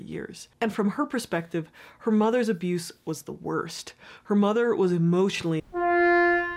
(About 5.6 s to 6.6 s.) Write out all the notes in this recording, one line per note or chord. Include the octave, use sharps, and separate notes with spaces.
F4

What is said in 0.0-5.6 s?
years. And from her perspective, her mother's abuse was the worst. Her mother was emotionally